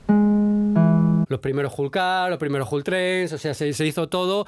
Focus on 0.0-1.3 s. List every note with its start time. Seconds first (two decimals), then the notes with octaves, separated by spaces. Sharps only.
0.09 G#3
0.75 E3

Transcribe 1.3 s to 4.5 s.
Los primeros Hull Car, los primeros Hull Trains, o sea, se, se hizo todo.